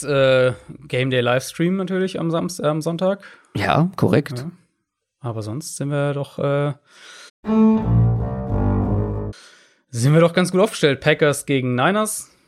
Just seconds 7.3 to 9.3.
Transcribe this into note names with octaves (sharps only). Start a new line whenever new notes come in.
A3
A#1
C2
G1
G#1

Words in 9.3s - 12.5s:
sind wir doch ganz gut aufgestellt. Packers gegen Niners